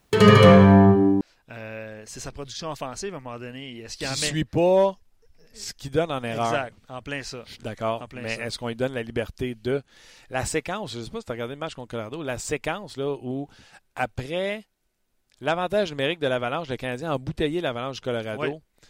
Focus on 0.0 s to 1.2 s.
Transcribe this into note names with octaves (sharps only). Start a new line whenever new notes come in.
A3
G#3
C3
D3
G2